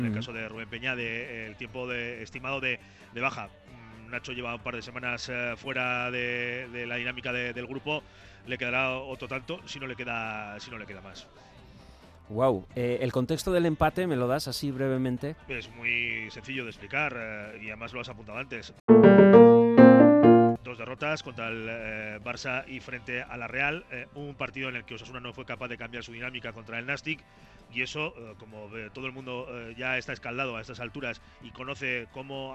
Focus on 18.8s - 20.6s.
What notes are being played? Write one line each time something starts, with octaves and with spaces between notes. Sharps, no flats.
A#2 A3
G3
G3
A#2 A#3
A#2 C4
D4
A#2 F4